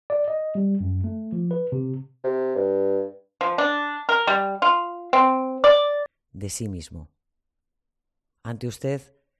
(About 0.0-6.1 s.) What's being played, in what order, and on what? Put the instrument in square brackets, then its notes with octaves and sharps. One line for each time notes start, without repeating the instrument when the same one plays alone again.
[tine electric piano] D5
D#5
G3
F#2
A3
F3
B4
C3
[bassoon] C3
G2
[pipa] F3
D4
A#4
G3
F4
C4
D5